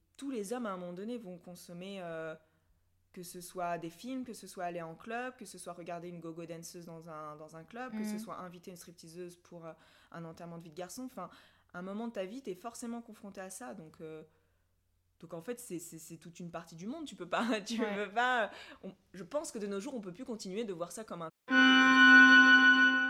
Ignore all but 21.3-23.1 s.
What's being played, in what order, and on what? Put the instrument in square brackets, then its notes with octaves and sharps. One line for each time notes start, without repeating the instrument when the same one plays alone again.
[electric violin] C4 F#6